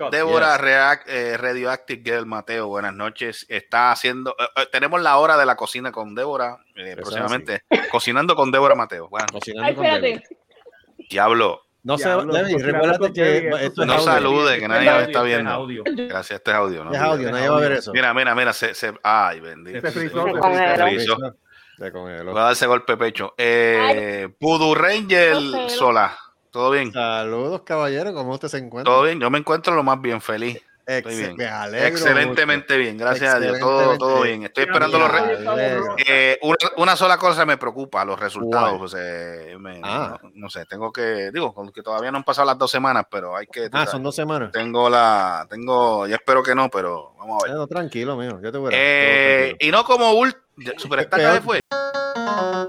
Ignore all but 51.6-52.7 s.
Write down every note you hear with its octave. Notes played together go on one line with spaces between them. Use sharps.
C#4
C#4
A#3
G#3
F#3
F#3